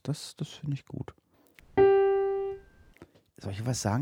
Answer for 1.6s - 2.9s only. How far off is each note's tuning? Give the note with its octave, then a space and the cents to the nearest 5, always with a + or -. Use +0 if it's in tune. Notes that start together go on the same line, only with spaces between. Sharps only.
G4 +0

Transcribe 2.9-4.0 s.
Soll ich was sagen?